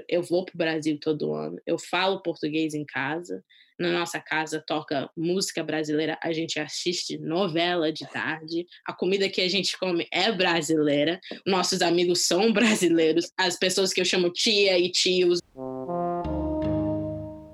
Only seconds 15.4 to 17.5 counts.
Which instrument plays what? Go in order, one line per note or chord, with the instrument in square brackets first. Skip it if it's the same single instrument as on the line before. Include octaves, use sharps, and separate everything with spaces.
[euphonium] C3
F3
[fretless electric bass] D2 [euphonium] D#4
[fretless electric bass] D#2 G#2